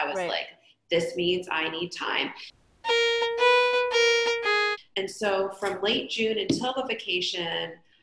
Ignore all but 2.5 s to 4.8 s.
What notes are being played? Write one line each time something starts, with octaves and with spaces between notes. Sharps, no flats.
A#4
B4
A#4
G#4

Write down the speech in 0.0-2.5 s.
I was right. like, this means I need time.